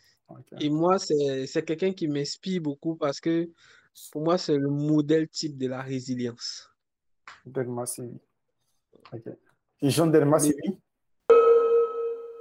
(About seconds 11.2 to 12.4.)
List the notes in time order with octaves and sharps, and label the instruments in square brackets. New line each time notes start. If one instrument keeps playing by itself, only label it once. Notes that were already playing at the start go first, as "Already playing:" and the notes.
[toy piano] A#4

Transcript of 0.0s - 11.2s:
Et moi, c'est quelqu'un qui m'inspire beaucoup parce que pour moi, c'est le modèle type de la résilience. Delmas Ewi. Ok. Jean Delmas Ewi?